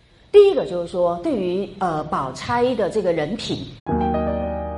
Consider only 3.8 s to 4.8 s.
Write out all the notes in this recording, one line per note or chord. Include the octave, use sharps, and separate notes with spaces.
D#2 D#3 F#3 G#5
G5
D#5
D5
D5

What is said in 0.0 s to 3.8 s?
第一个就是说，对于呃宝钗的这个人品，